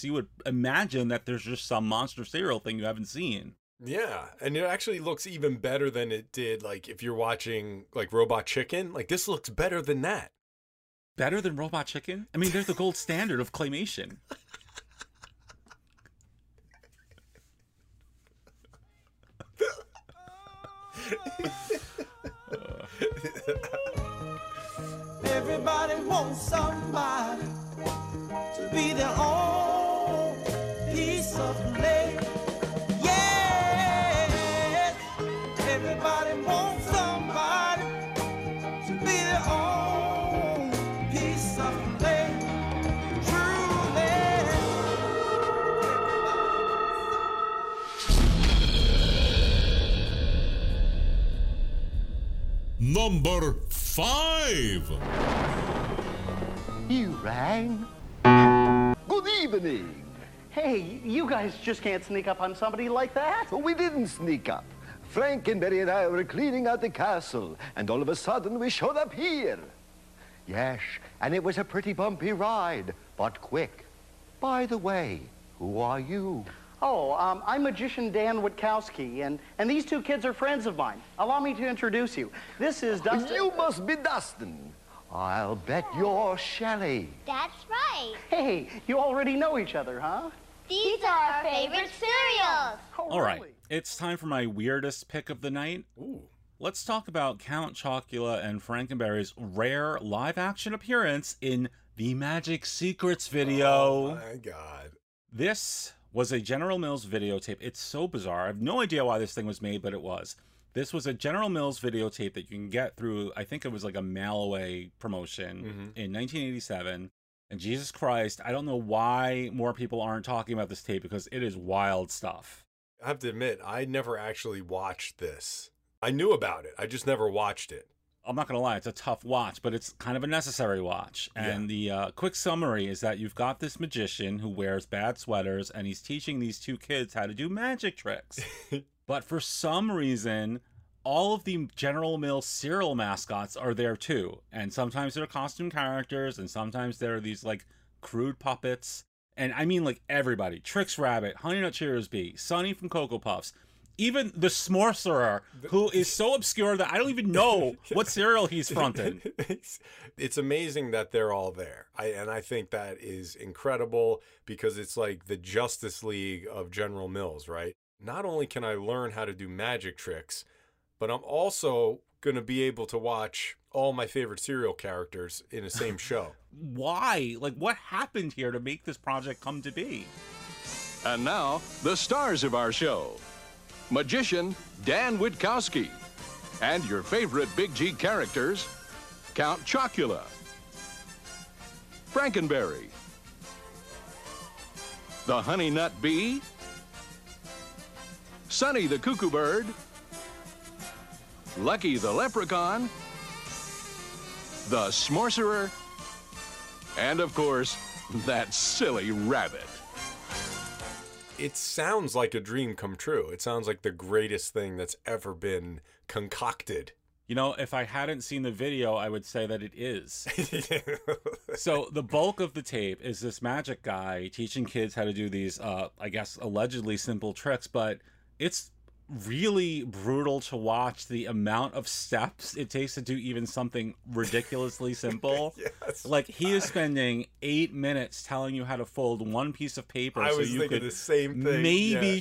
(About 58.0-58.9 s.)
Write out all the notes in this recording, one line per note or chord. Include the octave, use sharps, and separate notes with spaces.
B2
B2
B2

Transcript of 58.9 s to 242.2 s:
Good evening. Hey, you guys just can't sneak up on somebody like that. We didn't sneak up. Frank and Frankenberry and I were cleaning out the castle, and all of a sudden we showed up here. Yes, and it was a pretty bumpy ride, but quick. By the way, who are you? Oh, um, I'm magician Dan Witkowski, and, and these two kids are friends of mine. Allow me to introduce you. This is Dustin. You must be Dustin. I'll bet you're Shelley. That's right. Hey, you already know each other, huh? These are our favorite cereals. All right, it's time for my weirdest pick of the night. Ooh. Let's talk about Count Chocula and Frankenberry's rare live action appearance in the Magic Secrets video. Oh my God. This was a General Mills videotape. It's so bizarre. I have no idea why this thing was made, but it was. This was a General Mills videotape that you can get through, I think it was like a mail away promotion mm-hmm. in 1987. And Jesus Christ, I don't know why more people aren't talking about this tape because it is wild stuff. I have to admit, I never actually watched this. I knew about it. I just never watched it. I'm not gonna lie, it's a tough watch, but it's kind of a necessary watch. And the uh, quick summary is that you've got this magician who wears bad sweaters, and he's teaching these two kids how to do magic tricks. but for some reason, all of the General Mills cereal mascots are there too, and sometimes they're costume characters, and sometimes they're these like crude puppets. And I mean like everybody: Trix Rabbit, Honey Nut Cheerios Bee, Sonny from Cocoa Puffs. Even the Smorcerer, who is so obscure that I don't even know what cereal he's fronting. it's, it's amazing that they're all there. I, and I think that is incredible because it's like the Justice League of General Mills, right? Not only can I learn how to do magic tricks, but I'm also going to be able to watch all my favorite cereal characters in the same show. Why? Like, what happened here to make this project come to be? And now, the stars of our show magician Dan Witkowski, and your favorite Big G characters Count Chocula, Frankenberry, the Honey Nut Bee, Sonny the Cuckoo Bird, Lucky the Leprechaun, the Smorcerer, and of course, that silly rabbit. It sounds like a dream come true. It sounds like the greatest thing that's ever been concocted. You know, if I hadn't seen the video, I would say that it is. so the bulk of the tape is this magic guy teaching kids how to do these, uh, I guess, allegedly simple tricks, but it's really brutal to watch the amount of steps it takes to do even something ridiculously simple. yes. Like he is spending eight minutes telling you how to fold one piece of paper I so was you thinking could the same thing, maybe yeah.